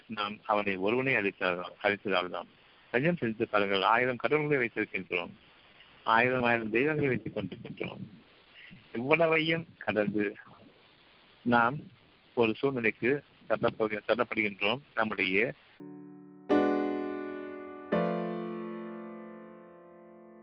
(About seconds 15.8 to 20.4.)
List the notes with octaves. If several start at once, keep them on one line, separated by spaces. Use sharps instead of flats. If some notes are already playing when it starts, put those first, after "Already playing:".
Already playing: D3 F#3
G#3 B3 D4 F#4
F3 A3 F4 B4 D5